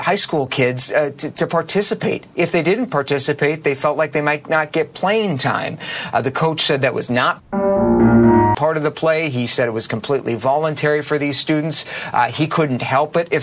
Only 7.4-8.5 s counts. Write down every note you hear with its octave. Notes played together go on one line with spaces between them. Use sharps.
G3
A#1
A#2
G#2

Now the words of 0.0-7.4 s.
high school kids, uh, to, to, participate. If they didn't participate, they felt like they might not get playing time. Uh, the coach said that was not